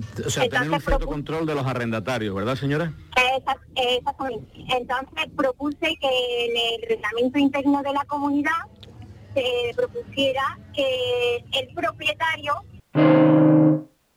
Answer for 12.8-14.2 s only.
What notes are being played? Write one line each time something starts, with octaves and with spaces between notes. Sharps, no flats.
C3 D#3 C#4 C5 D#5